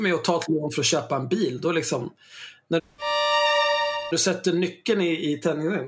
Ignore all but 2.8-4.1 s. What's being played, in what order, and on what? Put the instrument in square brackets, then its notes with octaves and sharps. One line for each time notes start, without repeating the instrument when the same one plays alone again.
[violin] D5 A#5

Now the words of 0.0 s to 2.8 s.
med att ta ett lån för att köpa en bil, då liksom när